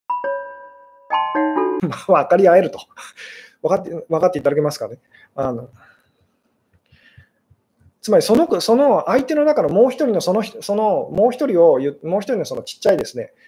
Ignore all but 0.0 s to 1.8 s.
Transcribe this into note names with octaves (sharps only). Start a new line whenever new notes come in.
B5
C#5
D#5 G5 A5 C6
D#4 C#5 E5 F#5
D4 F4 F#4 A4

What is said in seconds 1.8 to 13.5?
分かり合えると。分かって、分かっていただけますかね。あのつまりその、その相手の中のもう一人のその人そのもう一人を、もう一人のそのちっちゃいですね、